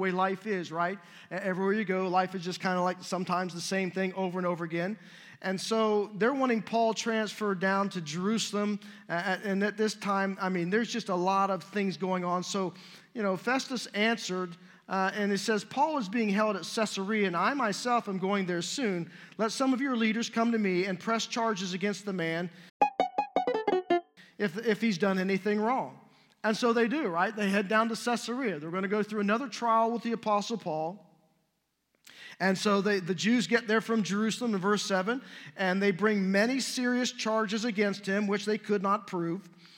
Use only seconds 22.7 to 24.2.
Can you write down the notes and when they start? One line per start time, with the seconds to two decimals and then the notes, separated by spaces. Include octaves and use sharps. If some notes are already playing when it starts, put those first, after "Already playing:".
22.82 G#5
23.00 F#5
23.18 G#5
23.36 F#5
23.47 B4
23.54 A4
23.67 G#4
23.72 F#4
23.90 F4